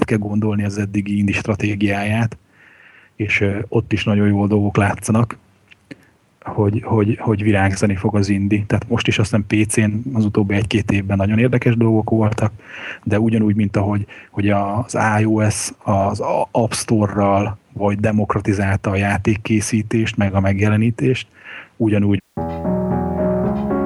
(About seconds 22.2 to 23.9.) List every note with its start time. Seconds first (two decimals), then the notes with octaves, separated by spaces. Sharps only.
22.37 E2
22.64 B2 F#3
22.91 E2
23.18 B2 F#3
23.43 C#2
23.70 C#4 F#4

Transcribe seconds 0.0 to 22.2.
kell gondolni az eddigi indi stratégiáját, és ott is nagyon jó dolgok látszanak, hogy, hogy, hogy virágzani fog az indi. Tehát most is azt hiszem PC-n az utóbbi egy-két évben nagyon érdekes dolgok voltak, de ugyanúgy, mint ahogy hogy az iOS az App Store-ral vagy demokratizálta a játékkészítést, meg a megjelenítést, ugyanúgy